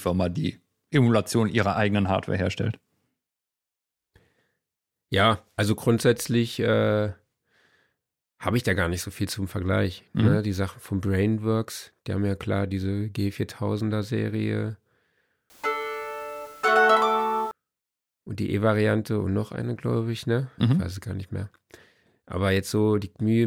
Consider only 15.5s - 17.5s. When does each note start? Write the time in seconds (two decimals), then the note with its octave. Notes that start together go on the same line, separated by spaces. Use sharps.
15.64 D4 A4
16.63 A3 F#4 A4 F#5
16.76 F#5
16.89 E5
16.96 B5
17.02 D6